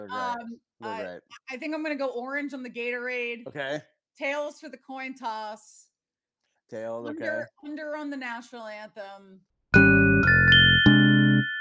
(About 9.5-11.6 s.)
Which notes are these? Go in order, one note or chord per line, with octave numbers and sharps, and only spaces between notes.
G#1 G3 C#4 F#6 D#7
F1 F6 A6
A6 G7
C3 G#3 D4